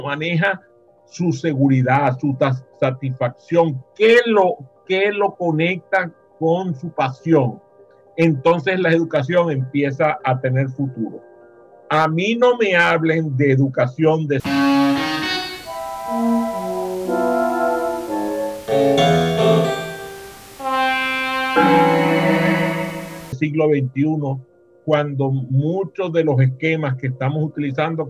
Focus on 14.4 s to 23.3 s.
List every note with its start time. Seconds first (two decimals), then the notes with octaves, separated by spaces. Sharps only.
14.46 C#3
14.97 D#3
15.23 F#4
15.66 E5 G5 B5
16.08 A#3
16.54 F#3
17.06 B3 E4 F4 A5
18.07 G#2 C#5 A5
18.68 A2 C#3
18.98 E2 B3 E4 F4 F5 C#6
19.38 A#1 C3 E3 A3
19.65 G4
20.61 C4
21.56 E3 F#3 C#4 D4 B4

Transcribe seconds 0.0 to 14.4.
maneja su seguridad, su satisfacción, qué lo, qué lo conecta con su pasión. Entonces la educación empieza a tener futuro. A mí no me hablen de educación del